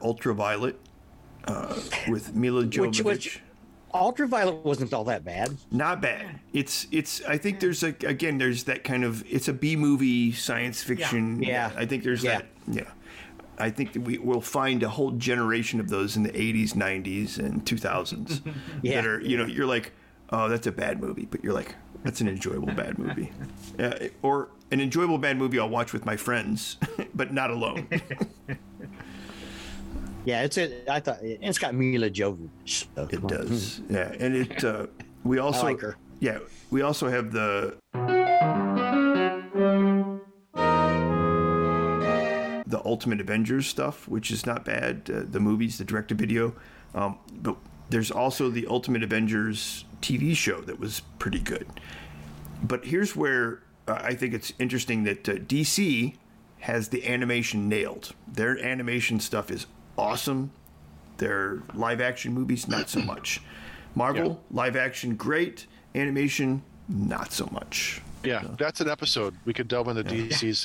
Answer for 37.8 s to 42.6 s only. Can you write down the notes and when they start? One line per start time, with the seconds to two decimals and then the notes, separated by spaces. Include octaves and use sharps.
37.94 B2
38.08 F#4
38.27 F5
38.41 D#3
38.54 G2
38.76 B3
38.92 C#4
39.15 F#3
39.55 G3
40.56 E2 D#4 A#4 C5 D#5
41.08 F#2 G#4
41.61 A3
42.01 A#3 G4 D#5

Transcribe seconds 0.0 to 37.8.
Ultraviolet uh, with Milla Jovovich. which- Ultraviolet wasn't all that bad. Not bad. It's it's. I think there's a again. There's that kind of. It's a B movie science fiction. Yeah. I think there's Yeah. that. Yeah. I think that we will find a whole generation of those in the 80s, 90s, and 2000s Yeah. that are you know you're like, oh, that's a bad movie, but you're like, that's an enjoyable bad movie, uh, or an enjoyable bad movie I'll watch with my friends, but not alone. Yeah, it's a. I thought it's got Milla Jovovich. So, It does, yeah, and it. Uh, we also like her. Yeah, we also have the